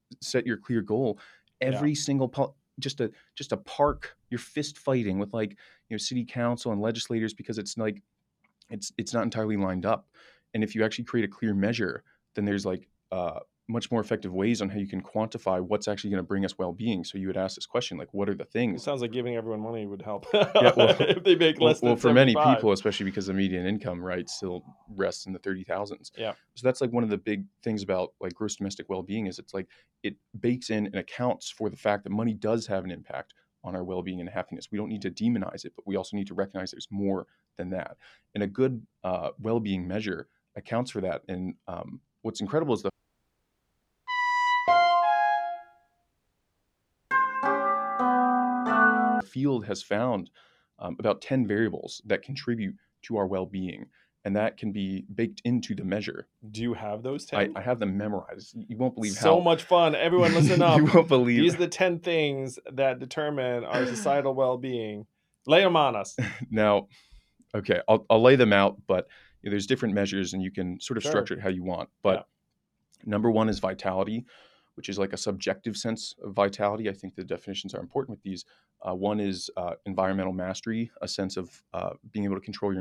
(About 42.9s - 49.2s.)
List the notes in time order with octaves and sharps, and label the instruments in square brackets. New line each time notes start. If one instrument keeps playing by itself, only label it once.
[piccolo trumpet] B5
[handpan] F5 [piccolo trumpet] C6
[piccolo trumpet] G#5
[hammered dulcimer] C5
C#4 G4
B3
A3 D5 E5 F#5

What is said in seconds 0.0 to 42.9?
set your clear goal every single pol- just a just a park you're fist fighting with like you know city council and legislators because it's like it's it's not entirely lined up and if you actually create a clear measure then there's like uh, much more effective ways on how you can quantify what's actually going to bring us well-being so you would ask this question like what are the things? It sounds like giving everyone money would help. well- if they make less well than for many people especially because the median income right still rests in the 30000s Yeah. so that's like one of the big things about like gross domestic well-being is it's like it bakes in and accounts for the fact that money does have an impact on our well-being and happiness we don't need to demonize it but we also need to recognize there's more than that and a good uh, well-being measure accounts for that and um, what's incredible is the